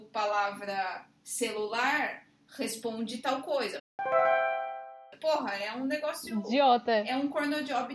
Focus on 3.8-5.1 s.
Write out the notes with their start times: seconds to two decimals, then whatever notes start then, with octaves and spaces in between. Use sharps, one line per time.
3.99 G5
4.06 C5
4.12 E5
4.19 F#5
4.25 G5